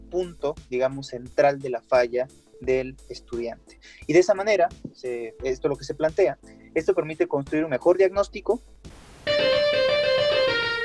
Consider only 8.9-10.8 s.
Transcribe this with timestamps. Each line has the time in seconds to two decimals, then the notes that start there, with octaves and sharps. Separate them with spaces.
9.27 D5
9.40 C5
9.53 D5
9.74 C5
9.89 D5
10.04 C5
10.18 D5
10.33 C5
10.48 A#4
10.63 A#4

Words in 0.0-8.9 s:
punto, digamos, central de la falla del estudiante. Y de esa manera, esto es lo que se plantea, esto permite construir un mejor diagnóstico